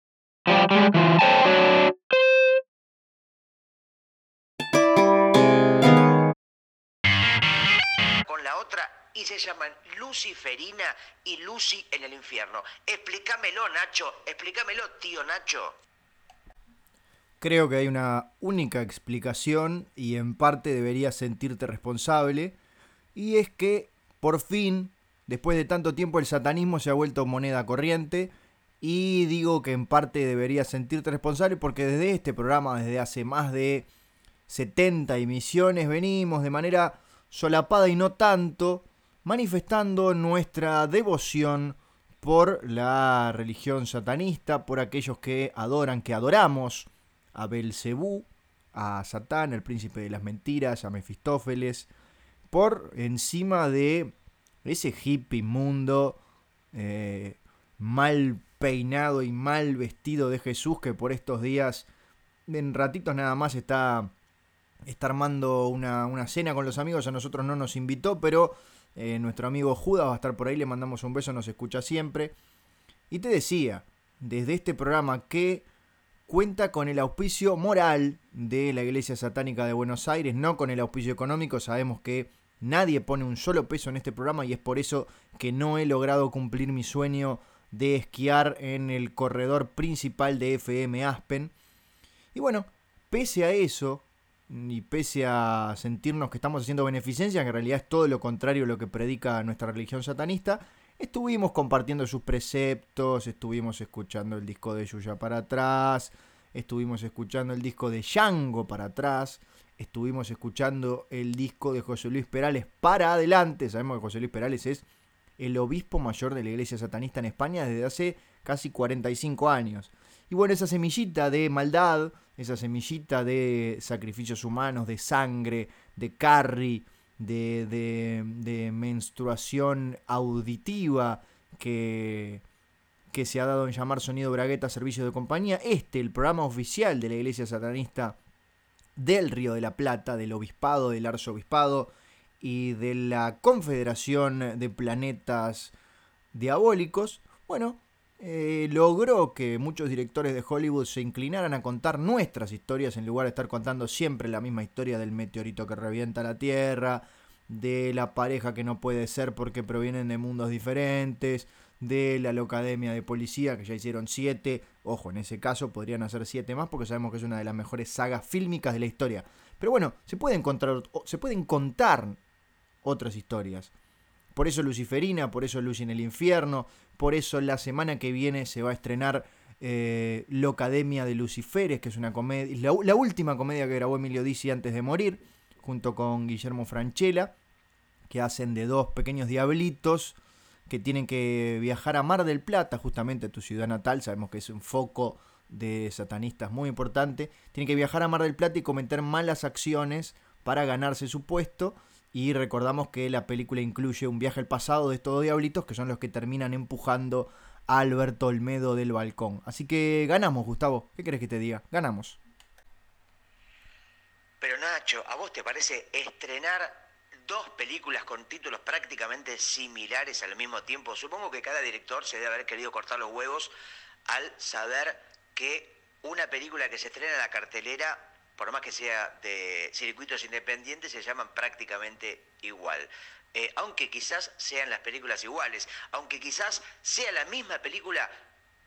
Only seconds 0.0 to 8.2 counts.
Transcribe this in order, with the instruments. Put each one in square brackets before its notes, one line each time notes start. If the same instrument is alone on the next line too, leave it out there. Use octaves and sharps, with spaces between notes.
[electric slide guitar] F3 G3 G4
G3 G#3
E3 F4
C5 C#5 G5 A5
D4 F#4 C#5
C5
[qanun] A5
E4 D5
G3 D5
C3 G#3 G#5 D6
D#3 G#3 B3 F5
C#5
[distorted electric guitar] G2
A2 A#3
D#3 G3
G3 G#4
F#5 G5
F3 G#3